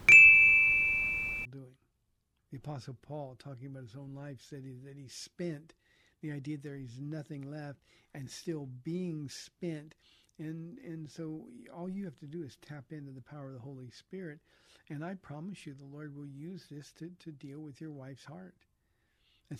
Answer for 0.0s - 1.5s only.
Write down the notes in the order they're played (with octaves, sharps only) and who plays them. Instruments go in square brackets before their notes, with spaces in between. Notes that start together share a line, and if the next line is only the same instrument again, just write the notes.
[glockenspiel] D7 E7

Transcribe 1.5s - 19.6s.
doing. The Apostle Paul, talking about his own life, said that he spent the idea that there is nothing left and still being spent. And, and so all you have to do is tap into the power of the Holy Spirit. And I promise you, the Lord will use this to, to deal with your wife's heart. And